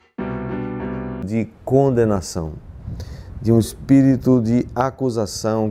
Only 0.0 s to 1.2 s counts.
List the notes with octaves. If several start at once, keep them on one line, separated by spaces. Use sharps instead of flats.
C2 B2 G3
B2 G3 D4
C2 B2 G3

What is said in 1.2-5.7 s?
de condenação, de um espírito de acusação